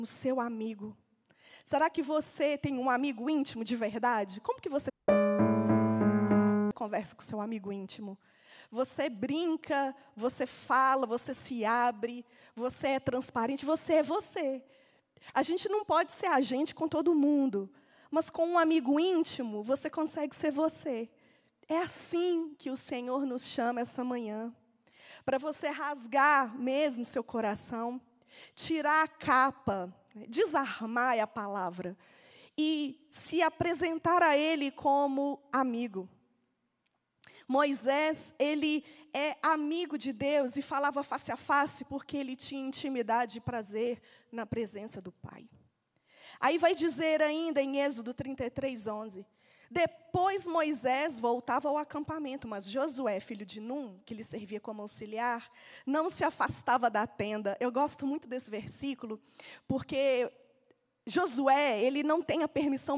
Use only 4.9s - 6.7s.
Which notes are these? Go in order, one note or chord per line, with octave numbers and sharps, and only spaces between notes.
G#3 D5
A2
A2
G#3
G#3